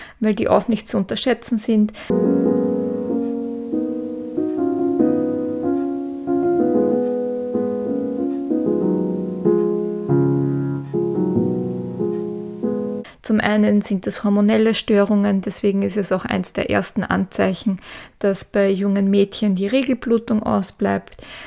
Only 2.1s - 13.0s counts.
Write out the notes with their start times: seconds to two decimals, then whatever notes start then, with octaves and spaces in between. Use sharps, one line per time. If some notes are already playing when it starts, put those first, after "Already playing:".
Already playing: F#3 G#3 A#3 B3
2.24 A#3 C#4
2.45 G#3 B3
3.09 A#3 C#4
3.72 B3 D#4
4.37 D#4 F#4
4.57 C#4 F4
4.79 C#4 F4
4.99 B3 D#4
5.63 C#4 F4
6.27 C#4 F4
6.43 C#4 F4
6.58 B3 D#4
6.74 G#3 B3
6.91 G#3 B3
7.54 G#3 B3
7.86 A#3 C#4
8.18 C#4 F4
8.50 B3 D#4
8.66 F3 G#3
8.81 D#3 F#3
9.45 F3 G#3
10.08 C#3 F3
10.93 F3 G#3
11.14 D#3 F#3
11.35 B2 D#3
11.99 F3 G#3
12.63 G#3 B3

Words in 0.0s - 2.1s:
weil die auch nicht zu unterschätzen sind.